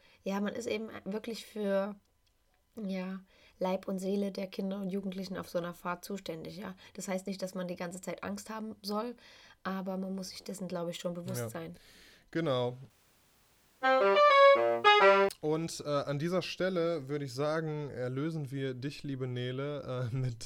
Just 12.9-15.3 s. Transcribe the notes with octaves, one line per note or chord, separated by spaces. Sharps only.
C4
G3
D5
C#5
A#2
G#4
G3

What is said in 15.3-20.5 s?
Und äh, an dieser Stelle würde ich sagen, erlösen wir dich, liebe Nele, äh, mit